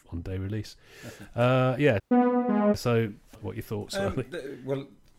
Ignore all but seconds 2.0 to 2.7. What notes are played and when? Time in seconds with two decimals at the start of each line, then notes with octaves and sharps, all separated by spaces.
2.11 B3
2.49 G#3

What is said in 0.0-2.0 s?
on day release. Uh, yeah.